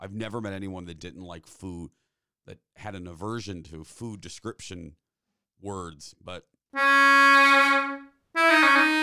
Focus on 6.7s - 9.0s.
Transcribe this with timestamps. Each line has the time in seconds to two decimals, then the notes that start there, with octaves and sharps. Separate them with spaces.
6.76 C#4
8.37 E4
8.50 D#4
8.63 C#4
8.76 D#4